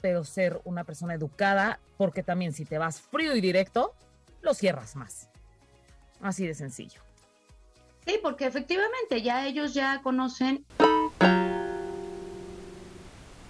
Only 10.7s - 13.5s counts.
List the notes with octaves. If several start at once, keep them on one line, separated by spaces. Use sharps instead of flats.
D#4 A4 B5
F#3 F4 G4 A#5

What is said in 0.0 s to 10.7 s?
pero ser una persona educada, porque también si te vas frío y directo, lo cierras más. Así de sencillo. Sí, porque efectivamente ya ellos ya conocen